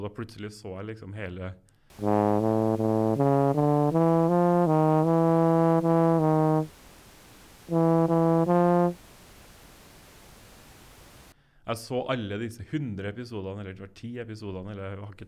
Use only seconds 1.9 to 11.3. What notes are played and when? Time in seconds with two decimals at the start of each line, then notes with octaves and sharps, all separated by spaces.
2.01 G#2
2.41 A2
2.77 A2
3.16 C#3
3.54 D3
3.92 E3
4.29 F3
4.67 D#3
5.06 E3
5.82 E3
6.20 D#3
7.71 E3
8.08 E3
8.47 F3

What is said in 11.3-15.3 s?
Jeg så alle disse 100 episodene, eller det var 10 episodene, eller jeg har ikke